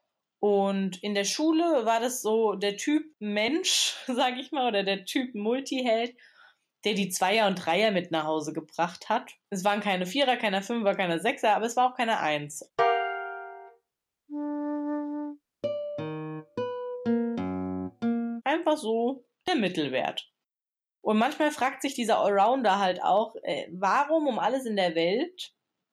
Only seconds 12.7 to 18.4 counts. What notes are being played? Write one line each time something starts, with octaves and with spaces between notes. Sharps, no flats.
G4 A#4 F5 F#5
D4
D5
D#3
B4
A#3
F#2
A#3